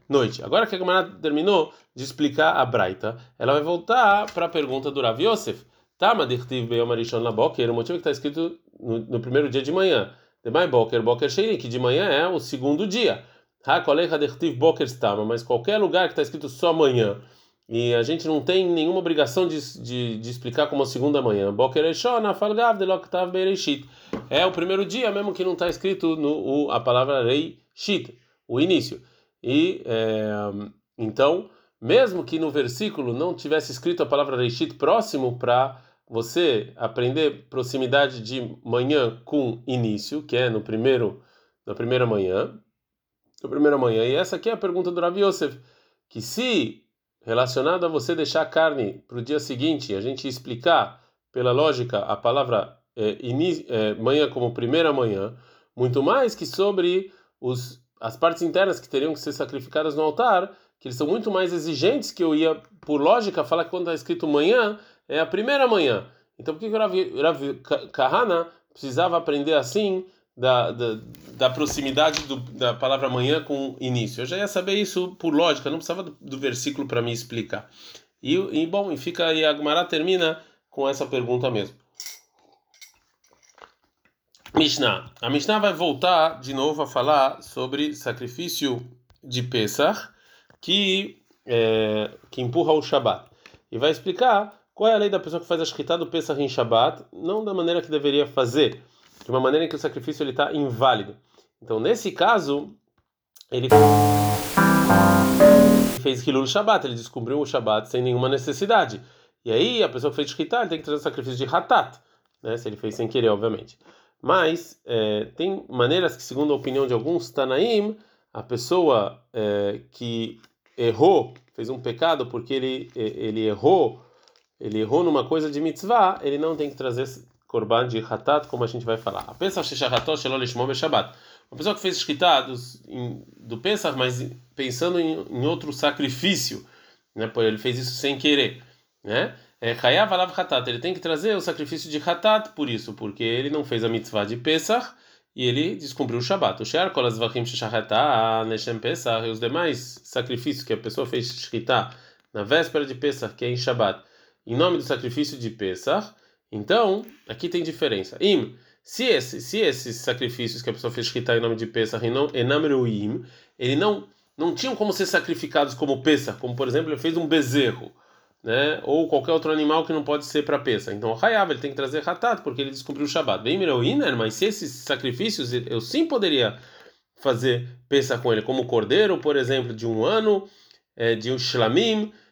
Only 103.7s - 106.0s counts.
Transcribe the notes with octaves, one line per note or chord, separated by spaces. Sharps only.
G#2 D3 A4 F#5
C2 E3 G3
G2 F3
D#1 G#3 D5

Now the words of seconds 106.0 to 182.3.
fez Hilul Shabbat, ele descobriu o Shabbat sem nenhuma necessidade. E aí, a pessoa que fez shkita, ele tem que trazer o sacrifício de Hatat, né, se ele fez sem querer, obviamente. Mas, é, tem maneiras que, segundo a opinião de alguns Tanaim, a pessoa é, que errou, fez um pecado porque ele, ele errou ele errou numa coisa de mitzvah, ele não tem que trazer korban de hatat, como a gente vai falar. A Pesach shechahatot shelo lishmo Shabbat. Uma pessoa que fez shkita do, Pesach, mas pensando em, em outro sacrifício, né? Ele fez isso sem querer, né? É Hayav alav hatat, ele tem que trazer o sacrifício de hatat por isso, porque ele não fez a mitzvah de Pesach e ele descumpriu o Shabat. O Shear kol azvachim shechareta neshem Pesach e os demais sacrifícios que a pessoa fez shkita na véspera de Pesach, que é em Shabat, em nome do sacrifício de Pesach, então, aqui tem diferença. Im, se, esse, se esses sacrifícios que a pessoa fez shkita em nome de Pesach e não enamruim, ele não não tinham como ser sacrificados como Pesach, como por exemplo, ele fez um bezerro né? Ou qualquer outro animal que não pode ser para peça. Então, o Hayav, ele tem que trazer Hatat, porque ele descobriu o Shabat. Bem, Mirauiner, mas se esses sacrifícios eu sim poderia fazer peça com ele, como cordeiro, por exemplo, de um ano, é, de um shlamim,